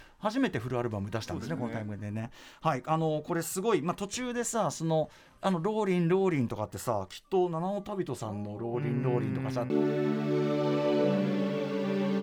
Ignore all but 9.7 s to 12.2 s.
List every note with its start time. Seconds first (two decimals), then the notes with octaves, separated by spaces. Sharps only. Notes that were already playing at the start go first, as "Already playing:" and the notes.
Already playing: D3 A3 D4 F#4 A4
9.84 F#4 A4
10.21 D5 F#5
10.60 B4 D5
10.96 C#3 G3 D4 A4 C#5
11.72 G4